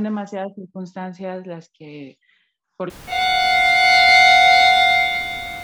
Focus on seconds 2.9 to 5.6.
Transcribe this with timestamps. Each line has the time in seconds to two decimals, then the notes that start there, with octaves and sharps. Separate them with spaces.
3.10 F5 F#5